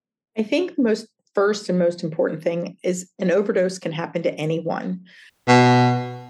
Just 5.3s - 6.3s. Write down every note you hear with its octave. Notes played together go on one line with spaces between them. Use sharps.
B2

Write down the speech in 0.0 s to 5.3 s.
I think the most first and most important thing is an overdose can happen to anyone.